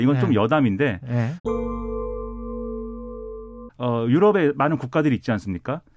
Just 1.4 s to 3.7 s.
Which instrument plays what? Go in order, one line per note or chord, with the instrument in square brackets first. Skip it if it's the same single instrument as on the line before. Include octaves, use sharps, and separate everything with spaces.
[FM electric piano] G1 A#3 A4 B4 C6 D6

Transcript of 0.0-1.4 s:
이건 좀 네. 여담인데 예.